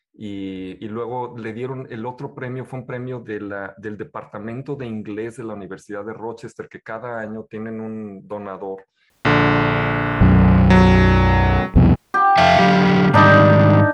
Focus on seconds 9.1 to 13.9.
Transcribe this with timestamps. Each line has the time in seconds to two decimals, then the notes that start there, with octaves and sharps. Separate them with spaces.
9.25 A#1 D3
10.21 B1 F#2
10.70 F#3
11.75 C2 F2 B2
12.14 G4
12.38 F2 E5 F5 A5
12.59 D3 F#3 G4
13.14 G#2 D#3 G3 D4 D#4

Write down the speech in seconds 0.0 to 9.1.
Y, y luego le dieron el otro premio, fue un premio de la, del Departamento de Inglés de la Universidad de Rochester, que cada año tienen un donador